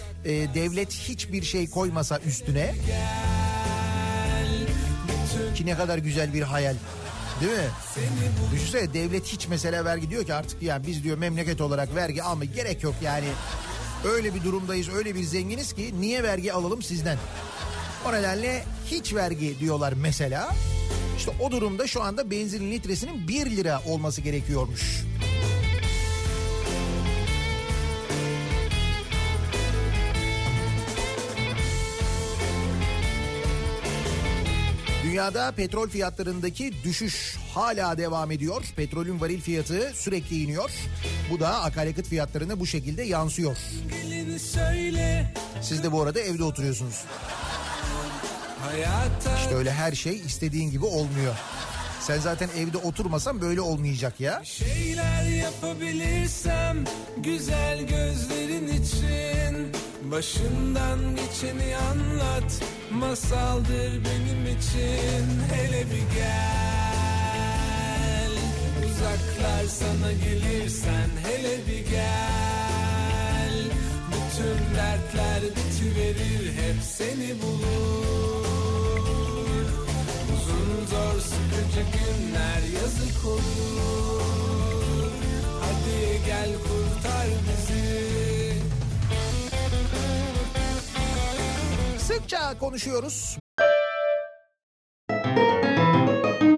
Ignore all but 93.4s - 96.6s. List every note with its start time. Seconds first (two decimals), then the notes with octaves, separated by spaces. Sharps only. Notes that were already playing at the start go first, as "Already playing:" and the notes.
93.58 D5 E5 G6
95.09 E5
95.24 C3
95.36 A#4
95.49 F#2
95.63 C#4
95.77 E3
95.93 C3
96.07 C#5
96.24 D#5
96.41 D#4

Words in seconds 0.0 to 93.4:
e, devlet hiçbir şey koymasa üstüne ki ne kadar güzel bir hayal. Değil mi? Düşünsene devlet hiç mesela vergi diyor ki artık yani biz diyor memleket olarak vergi alma gerek yok yani. Öyle bir durumdayız öyle bir zenginiz ki niye vergi alalım sizden? O nedenle hiç vergi diyorlar mesela. İşte o durumda şu anda benzinin litresinin 1 lira olması gerekiyormuş. Dünyada petrol fiyatlarındaki düşüş hala devam ediyor. Petrolün varil fiyatı sürekli iniyor. Bu da akaryakıt fiyatlarına bu şekilde yansıyor. Siz de bu arada evde oturuyorsunuz. İşte öyle her şey istediğin gibi olmuyor. Sen zaten evde oturmasan böyle olmayacak ya. şeyler yapabilirsem güzel gözlerin için başından geçeni anlat masaldır benim için hele bir gel. Uzaklar sana gelirsen hele bir gel. Bütün dertler bitiverir hep seni bulur. Uzun zor sıkıcı günler yazık olur Konuşuyoruz.